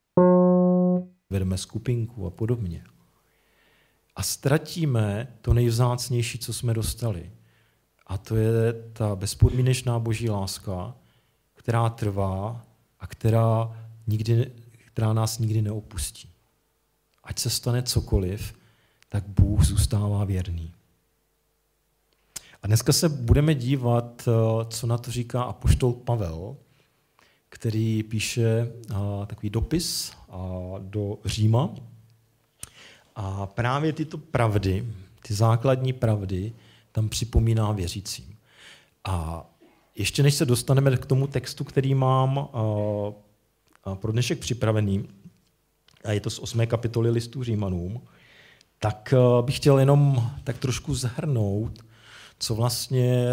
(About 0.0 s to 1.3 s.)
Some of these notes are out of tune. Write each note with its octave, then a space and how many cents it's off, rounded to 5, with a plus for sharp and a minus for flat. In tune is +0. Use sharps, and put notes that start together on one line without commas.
F#3 -45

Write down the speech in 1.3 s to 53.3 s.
vedeme skupinku a podobně. A ztratíme to nejvzácnější, co jsme dostali. A to je ta bezpodmínečná boží láska, která trvá a která, nikdy, která nás nikdy neopustí. Ať se stane cokoliv, tak Bůh zůstává věrný. A dneska se budeme dívat, eh, co na to říká apoštol Pavel, který píše eh, takový dopis eh, do Říma. A právě tyto pravdy, ty základní pravdy, tam připomíná věřícím. A ještě než se dostaneme k tomu textu, který mám pro dnešek připravený, a je to z 8. kapitoly listu Římanům, tak bych chtěl jenom tak trošku zhrnout, co vlastně